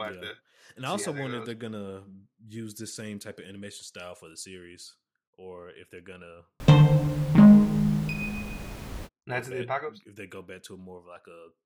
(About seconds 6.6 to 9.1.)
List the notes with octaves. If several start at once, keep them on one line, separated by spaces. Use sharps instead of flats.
D3 D#3 C5
D#3 G#3
D#7